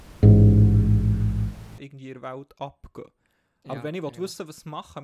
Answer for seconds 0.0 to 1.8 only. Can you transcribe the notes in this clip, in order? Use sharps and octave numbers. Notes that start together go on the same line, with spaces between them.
A1 G#2